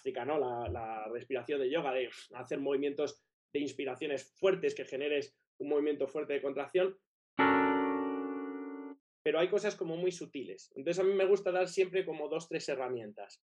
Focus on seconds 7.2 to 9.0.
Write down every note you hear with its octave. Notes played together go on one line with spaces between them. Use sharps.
C#4 D4 F#4 A4 A#4